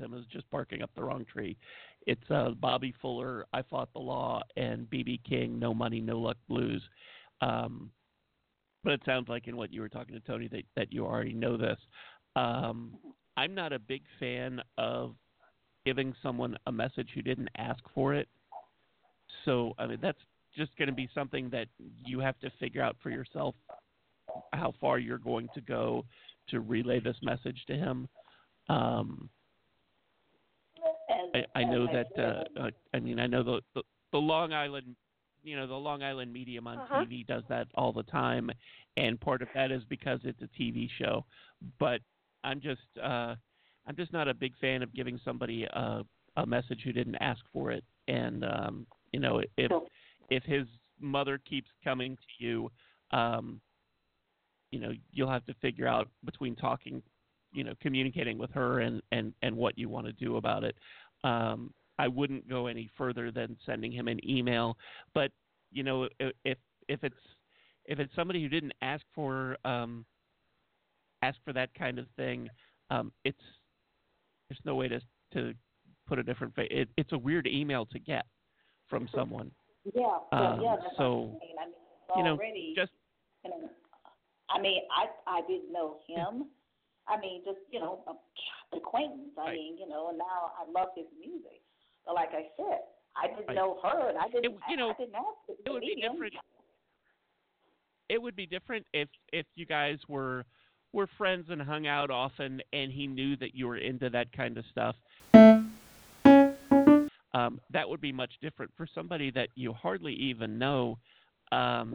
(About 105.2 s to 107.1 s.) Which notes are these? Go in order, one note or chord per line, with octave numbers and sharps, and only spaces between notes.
A3
C#4
C#4
D4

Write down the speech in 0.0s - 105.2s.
him is just barking up the wrong tree. It's uh, Bobby Fuller, I Fought the Law, and BB King, No Money, No Luck Blues. Um, but it sounds like in what you were talking to Toni that that you already know this. Um, I'm not a big fan of giving someone a message who didn't ask for it. So I mean that's just going to be something that you have to figure out for yourself how far you're going to go to relay this message to him. Um, I, I know that. Uh, uh, I mean, I know the, the the Long Island, you know, the Long Island medium on Uh-huh. TV does that all the time, and part of that is because it's a TV show. But I'm just, uh, I'm just not a big fan of giving somebody a a message who didn't ask for it. And um, you know, if if his mother keeps coming to you, um, you know, you'll have to figure out between talking, you know, communicating with her and and and what you want to do about it. Um, I wouldn't go any further than sending him an email, but you know, i- if if it's if it's somebody who didn't ask for um, ask for that kind of thing, um, it's there's no way to to put a different face. It, it's a weird email to get from someone. yeah, yeah, um, yeah. That's so, what I'm saying. I mean, You know, already, just you know, I mean, I I didn't know him. I mean, just you know, a acquaintance. I Right. mean, you know, and now I love his music. But like I said, I didn't Right. know her, and I didn't. It- you know, I, I didn't ask to it would be him. different. It would be different if if you guys were were friends and hung out often, and he knew that you were into that kind of stuff.